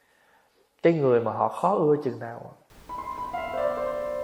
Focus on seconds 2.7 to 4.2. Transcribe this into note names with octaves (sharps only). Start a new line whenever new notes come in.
B5
C6
B5
F5
E5
C5
D5
C5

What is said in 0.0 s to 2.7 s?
Cái người mà họ khó ưa chừng nào,